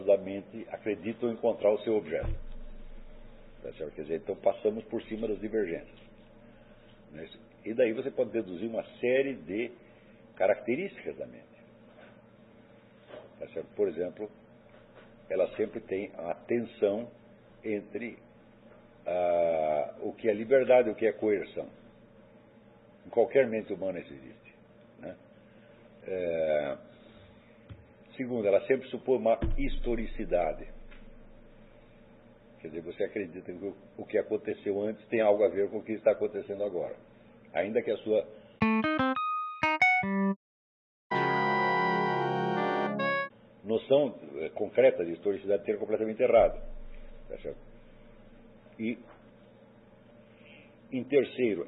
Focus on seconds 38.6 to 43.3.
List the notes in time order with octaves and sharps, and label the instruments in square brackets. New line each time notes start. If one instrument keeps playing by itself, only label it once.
[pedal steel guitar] A3
D#4
C4
D#6
D#4
F#5
G3
[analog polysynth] C#3 F3 G#3 [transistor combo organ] F#4 A#4 G5 [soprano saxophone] B5
[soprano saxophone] D4
C#5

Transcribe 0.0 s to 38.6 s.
da mente acreditam encontrar o seu objeto. Tá? Quer dizer, então passamos por cima das divergências. Né? E daí você pode deduzir uma série de características da mente. Por exemplo, ela sempre tem a tensão entre o que é liberdade e o que é coerção. Em qualquer mente humana isso existe. Né? É, segundo, ela sempre supõe uma historicidade. Quer dizer, você acredita que o que aconteceu antes tem algo a ver com o que está acontecendo agora. Ainda que a sua